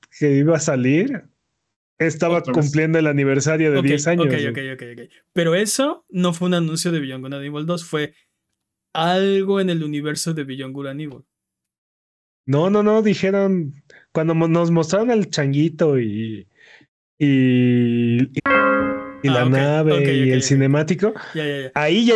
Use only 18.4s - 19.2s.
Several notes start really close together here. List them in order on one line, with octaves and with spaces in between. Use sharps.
C#4 C5 G#3